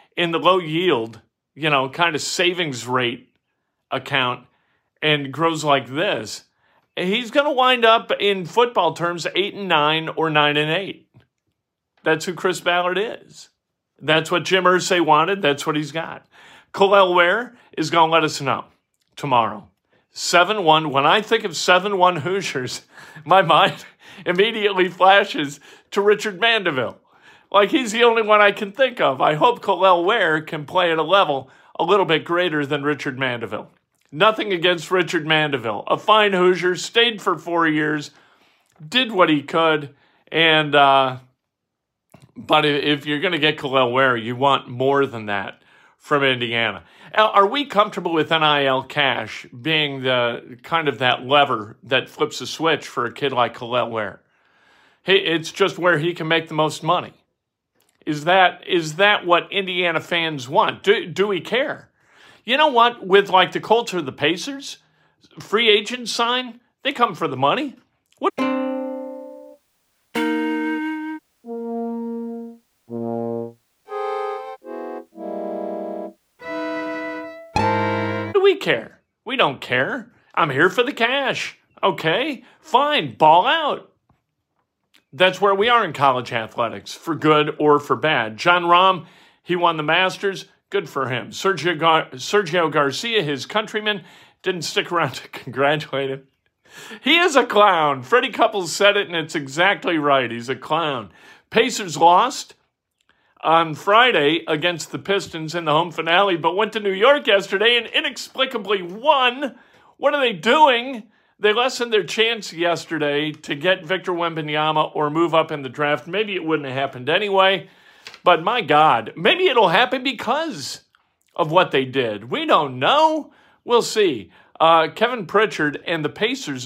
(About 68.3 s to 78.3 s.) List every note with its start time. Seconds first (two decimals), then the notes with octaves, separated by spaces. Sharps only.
68.39 C4 D4
70.15 A#3 D#4
71.46 A#3
72.90 A#2
73.89 G#4 A4 C5 G5
74.64 B3 E4 F#4 G#4 C5
75.14 G3 G#3 A#3 E4
76.43 D#4 B4 E5
77.56 G#2 E4 A#4 C5 G#5 A5